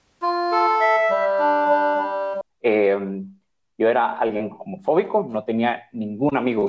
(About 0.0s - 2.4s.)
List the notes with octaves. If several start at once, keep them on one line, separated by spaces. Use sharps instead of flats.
F4
A4
E5
G3
D4
G3
G3